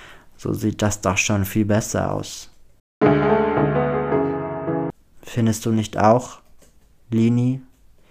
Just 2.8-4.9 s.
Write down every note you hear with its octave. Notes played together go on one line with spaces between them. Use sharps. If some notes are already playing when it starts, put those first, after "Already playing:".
D2 D3 G#3
G#3
A3
D2 D3 G#3
B3
G#4
F#2 C#3 E3 G#4
C#3 E3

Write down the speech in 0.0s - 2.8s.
So sieht das doch schon viel besser aus.